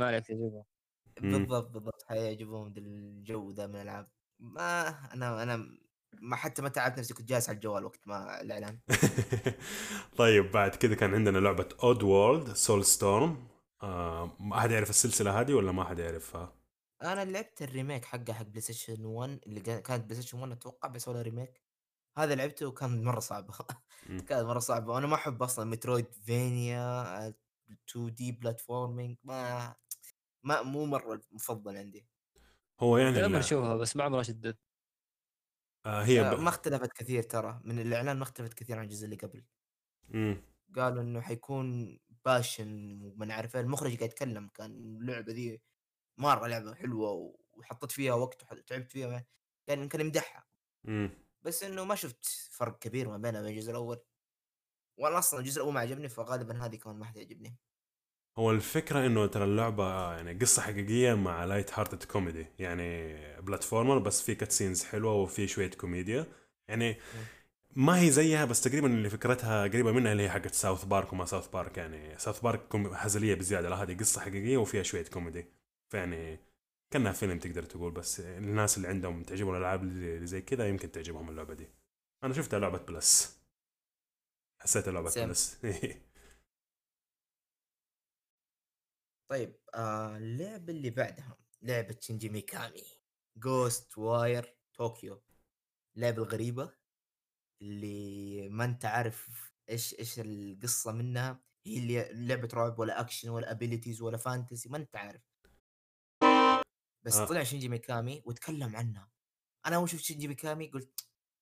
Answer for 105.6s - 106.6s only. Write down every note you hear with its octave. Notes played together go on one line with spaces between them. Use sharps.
C4 D#4 A#4 D5 B5 C6